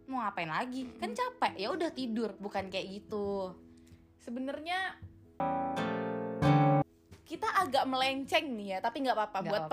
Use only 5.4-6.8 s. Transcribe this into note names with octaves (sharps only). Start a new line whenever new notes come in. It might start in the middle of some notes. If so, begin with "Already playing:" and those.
Already playing: E2 E3 G3 C#4
A#2 F3 A3
D3 E3 G3 C#4 G4 C#5